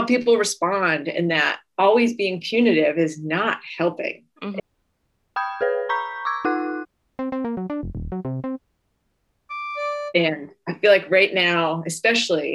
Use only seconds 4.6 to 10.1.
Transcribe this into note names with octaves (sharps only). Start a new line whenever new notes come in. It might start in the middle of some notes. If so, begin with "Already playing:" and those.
G5 B5 D#6 G6 G#6
G#4 B4 C#5
A#5 B5 C#6 G6 B6
C#6 D6 E6 G#6
D#4 F4 F#5 F#6
C4
C4
A#3
F#3
D4
F1
D#1
F#3
C3
C4
D6
D5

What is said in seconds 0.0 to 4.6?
people respond and that always being punitive is not helping Mm-hmm.